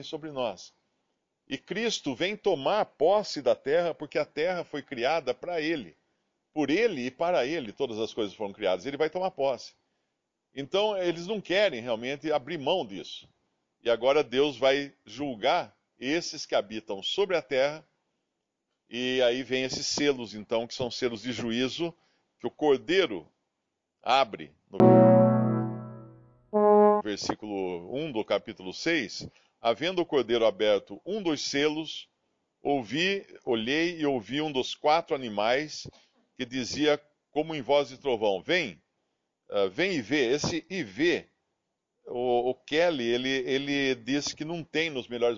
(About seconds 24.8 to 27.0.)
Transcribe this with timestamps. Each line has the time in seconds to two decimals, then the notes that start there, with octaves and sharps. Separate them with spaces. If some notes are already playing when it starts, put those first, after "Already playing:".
Already playing: B2 F#3 A3 E4
26.54 G#3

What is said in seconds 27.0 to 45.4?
versículo 1 do capítulo 6. Havendo o cordeiro aberto um dos selos, ouvi, olhei e ouvi um dos quatro animais que dizia, como em voz de trovão: Vem, uh, vem e vê. Esse e vê, o, o Kelly, ele, ele disse que não tem nos melhores